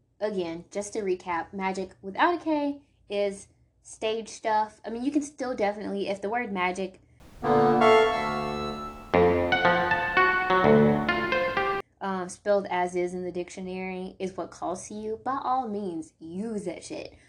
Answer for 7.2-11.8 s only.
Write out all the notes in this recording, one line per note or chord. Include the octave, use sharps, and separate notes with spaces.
A#2 D3 A#3 B3
A4 E5 F5 C#6 F6
D2 E6
F2
F#5
F3
A5
F#4
F#3
D2
F4
C5
G4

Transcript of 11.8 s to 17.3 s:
um, spelled as is in the dictionary is what calls to you, by all means, use that shit.